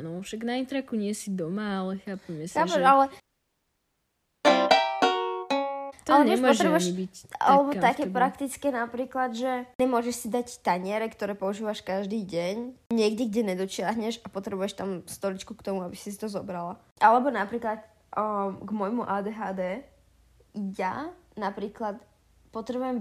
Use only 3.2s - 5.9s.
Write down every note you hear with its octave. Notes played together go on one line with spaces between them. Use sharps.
G3 C4 E4 F4 D5
G4 E5 G5 A#5 B5
F#4 A#4
C#4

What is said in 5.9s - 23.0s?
to ale nemôže ani byť alebo také praktické napríklad, že nemôžeš si dať taniere, ktoré používaš každý deň, niekde, kde nedočiahneš a potrebuješ tam stoličku k tomu, aby si si to zobrala. Alebo napríklad um, k môjmu ADHD ja napríklad potrebujem